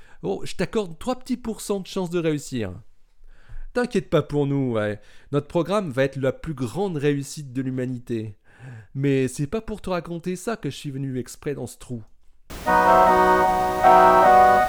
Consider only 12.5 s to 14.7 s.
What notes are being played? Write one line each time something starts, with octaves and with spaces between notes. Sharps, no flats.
F#3 B3 D#4 F#4 B4 D#5
C5 E5
F#3 B3 D#4 F#4 D#5 F#5
F#3 B3 D#4 F#4
F#3 B3 D#4 F#4 E5 G5
G3 B3 F#4 D#5 F#5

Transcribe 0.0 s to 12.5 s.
Oh, je t'accorde 3 petits pourcents de chance de réussir. T'inquiète pas pour nous, ouais. Notre programme va être la plus grande réussite de l'humanité. Mais c'est pas pour te raconter ça que je suis venu exprès dans ce trou.